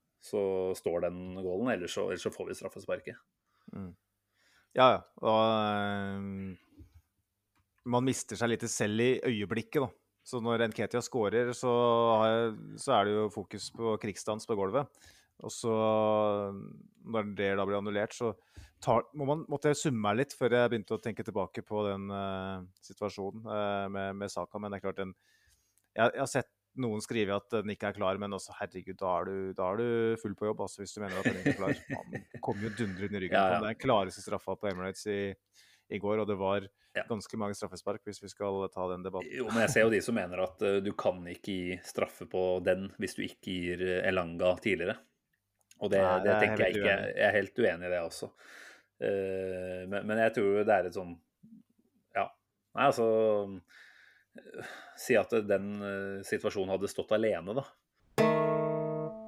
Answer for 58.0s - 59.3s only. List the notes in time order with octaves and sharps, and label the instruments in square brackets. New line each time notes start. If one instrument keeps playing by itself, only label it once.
[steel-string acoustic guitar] D#3 [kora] A3